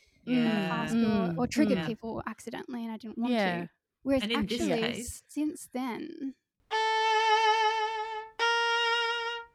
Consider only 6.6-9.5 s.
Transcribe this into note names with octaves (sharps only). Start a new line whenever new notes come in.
A4
A#4